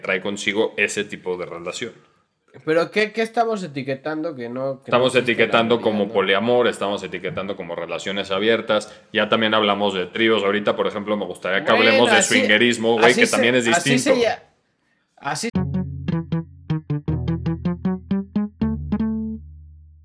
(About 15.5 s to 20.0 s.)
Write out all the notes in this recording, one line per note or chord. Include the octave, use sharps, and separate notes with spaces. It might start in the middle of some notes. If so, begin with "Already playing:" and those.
F2 C#3 F#3
F#3
F3
E3
E3
D#3
D3
E2 B2 D#3
E3
E3
F3
F#3
G3
G#3
D#2 D3 A3
G#3
A3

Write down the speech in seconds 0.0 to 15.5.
trae consigo ese tipo de relación. Pero ¿qué, qué estamos etiquetando que no? que Estamos no etiquetando como poliamor, estamos etiquetando como relaciones abiertas. Ya también hablamos de tríos. Ahorita, por ejemplo, me gustaría que Bueno, hablemos de así- swingerismo, güey, así que se- también es así distinto. se lla- Así